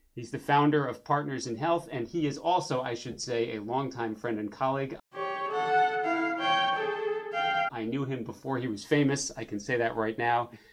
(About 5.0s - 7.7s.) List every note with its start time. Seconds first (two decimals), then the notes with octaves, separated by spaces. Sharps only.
5.13 G4 C#5
5.48 A4 F#5
6.03 E4 F5
6.38 C#5 G5
6.75 G#4 A4
7.33 F5 G5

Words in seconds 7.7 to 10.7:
I knew him before he was famous. I can say that right now.